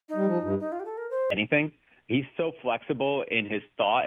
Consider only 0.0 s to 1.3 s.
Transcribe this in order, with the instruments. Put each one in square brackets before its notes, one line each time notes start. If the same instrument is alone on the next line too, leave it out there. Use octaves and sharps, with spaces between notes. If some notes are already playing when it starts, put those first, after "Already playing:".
[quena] D#4
[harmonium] G3
F3
G2
[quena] D#4
F4
G4
A4
A#4
C5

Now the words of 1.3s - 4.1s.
anything he's so flexible in his thought